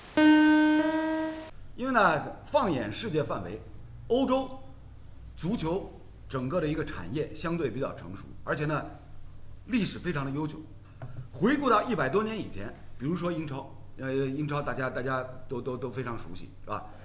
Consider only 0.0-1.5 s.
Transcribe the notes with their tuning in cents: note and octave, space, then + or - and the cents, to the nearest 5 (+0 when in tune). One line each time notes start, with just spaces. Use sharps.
D#4 -30
D#4 +30